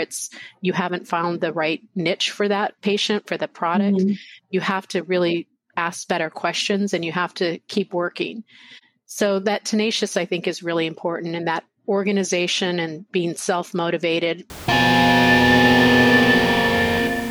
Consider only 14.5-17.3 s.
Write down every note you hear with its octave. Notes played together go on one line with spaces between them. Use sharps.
B2 A#3 C4 F4 G#4 A6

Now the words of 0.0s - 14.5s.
It's you haven't found the right niche for that patient for the product. Mm-hmm. you have to really ask better questions and you have to keep working. So that tenacious i think is really important and that organization and being self-motivated.